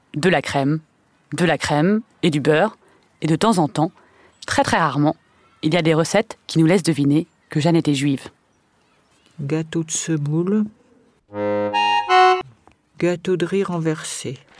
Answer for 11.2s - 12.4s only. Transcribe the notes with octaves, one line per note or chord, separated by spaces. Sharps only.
G#2
G#5 A#5
F#4 F#5 C6 E6 F#6